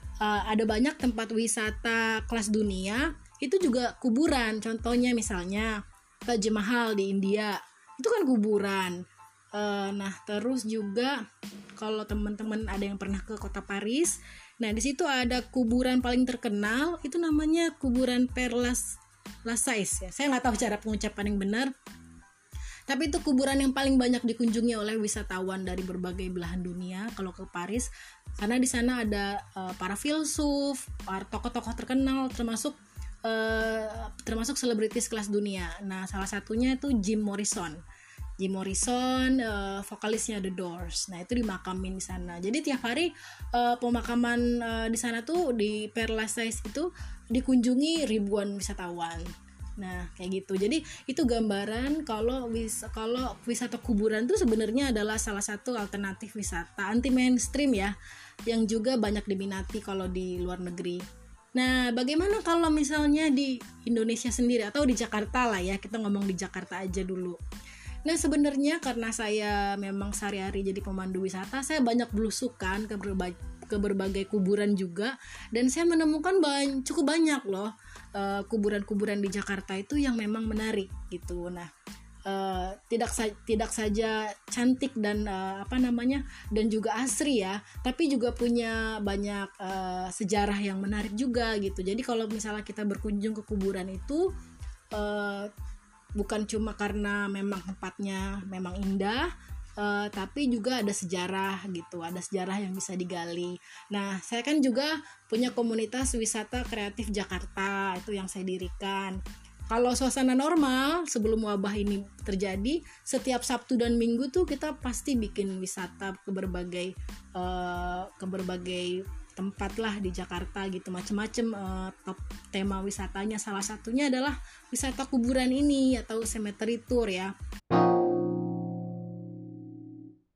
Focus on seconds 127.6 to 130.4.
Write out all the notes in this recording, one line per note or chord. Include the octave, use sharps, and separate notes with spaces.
A#2 F3 C4 C#4 D#4 F#4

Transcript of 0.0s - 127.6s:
uh, ada banyak tempat wisata kelas dunia itu juga kuburan. Contohnya misalnya Taj Mahal di India itu kan kuburan. Uh, nah terus juga kalau teman-teman ada yang pernah ke kota Paris nah di situ ada kuburan paling terkenal itu namanya kuburan Perlas Lasais ya. Saya nggak tahu cara pengucapan yang benar tapi itu kuburan yang paling banyak dikunjungi oleh wisatawan dari berbagai belahan dunia kalau ke Paris karena di sana ada uh, para filsuf, para tokoh-tokoh terkenal termasuk uh, termasuk selebritis kelas dunia. Nah, salah satunya itu Jim Morrison. Jim Morrison, uh, vokalisnya The Doors. Nah, itu dimakamin di sana. Jadi tiap hari uh, pemakaman uh, di sana tuh di Perlasais itu dikunjungi ribuan wisatawan. Nah, kayak gitu. Jadi itu gambaran kalau wis kalau wisata kuburan tuh sebenarnya adalah salah satu alternatif wisata anti mainstream ya yang juga banyak diminati kalau di luar negeri. Nah, bagaimana kalau misalnya di Indonesia sendiri atau di Jakarta lah ya, kita ngomong di Jakarta aja dulu. Nah, sebenarnya karena saya memang sehari-hari jadi pemandu wisata, saya banyak belusukan ke berbagai, ke berbagai kuburan juga dan saya menemukan banyak, cukup banyak loh Eh, kuburan-kuburan uh, di Jakarta itu yang memang menarik gitu. Nah, uh, tidak sa tidak saja cantik dan uh, apa namanya dan juga asri ya, tapi juga punya banyak uh, sejarah yang menarik juga gitu. Jadi kalau misalnya kita berkunjung ke kuburan itu uh, bukan cuma karena memang tempatnya memang indah, uh, tapi juga ada sejarah gitu, ada sejarah yang bisa digali. Nah, saya kan juga punya komunitas wisata kreatif Jakarta itu yang saya dirikan. Kalau suasana normal sebelum wabah ini terjadi, setiap Sabtu dan Minggu tuh kita pasti bikin wisata ke berbagai uh, ke berbagai tempat lah di Jakarta gitu macem-macem uh, top tema wisatanya salah satunya adalah wisata kuburan ini atau cemetery tour ya